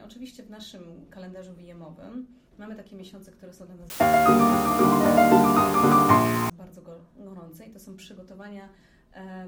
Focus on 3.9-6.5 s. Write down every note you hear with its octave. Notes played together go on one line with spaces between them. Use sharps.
D#2 F5
F5
D3 G3 A#3 D#6
D6
D#2
D6
D3 G3 A#3 D6
C6
D#5
D#2 D5
F5
D3 G3 A#3 A5
D6
D#2 D#6
D6
D3 G3 A#3
D6
A#1 C6